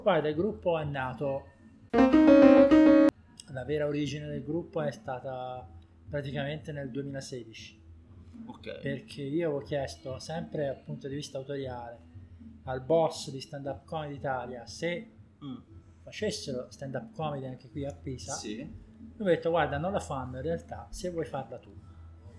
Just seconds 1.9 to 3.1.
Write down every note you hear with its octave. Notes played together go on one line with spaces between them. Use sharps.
A#3
C4
D#4
C#4
C4
C#4
D#4
C#4